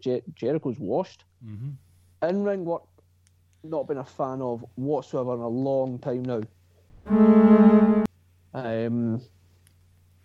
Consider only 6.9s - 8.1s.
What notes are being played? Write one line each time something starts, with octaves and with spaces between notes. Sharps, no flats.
G#3 A3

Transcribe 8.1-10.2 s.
Um,